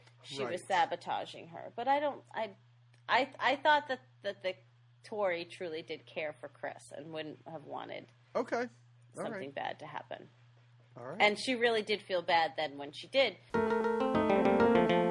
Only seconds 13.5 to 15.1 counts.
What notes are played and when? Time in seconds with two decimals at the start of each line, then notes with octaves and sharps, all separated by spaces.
13.54 A3 A#4
13.70 A#4
13.84 A#4
14.00 C4
14.14 A3 D#4
14.30 G3
14.36 C4
14.45 G3 A#3
14.60 A#3 A#4
14.75 F3 A3
14.89 F3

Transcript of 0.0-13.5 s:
she was sabotaging her. But I don't. I, I, I thought that that the Tori truly did care for Chris and wouldn't have wanted Okay, something right, bad to happen. Right. And she really did feel bad then when she did.